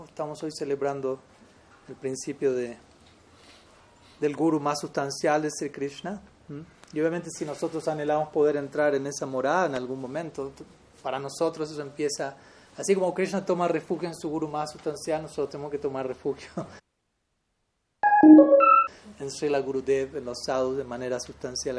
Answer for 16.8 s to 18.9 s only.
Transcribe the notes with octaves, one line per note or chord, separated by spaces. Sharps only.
G#5
D#4
C#5
E6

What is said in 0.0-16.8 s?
Estamos hoy celebrando el principio de, del guru más sustancial de Sri Krishna. Y obviamente si nosotros anhelamos poder entrar en esa morada en algún momento, para nosotros eso empieza, así como Krishna toma refugio en su guru más sustancial, nosotros tenemos que tomar refugio